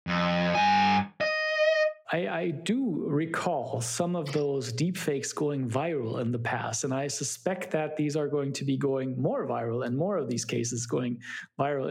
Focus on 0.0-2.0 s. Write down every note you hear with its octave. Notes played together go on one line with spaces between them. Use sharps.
F2
G2 G#5
D#5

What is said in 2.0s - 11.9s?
I, I, do recall some of those deepfakes going viral in the past, and I suspect that these are going to be going more viral and more of these cases going viral